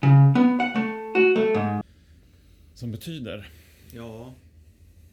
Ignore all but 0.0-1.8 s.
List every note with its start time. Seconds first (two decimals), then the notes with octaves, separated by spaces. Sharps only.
0.03 C#3
0.35 B3
0.60 F#5
0.76 A3
1.15 F#4
1.36 A3
1.55 G#2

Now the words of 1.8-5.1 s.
som betyder Ja.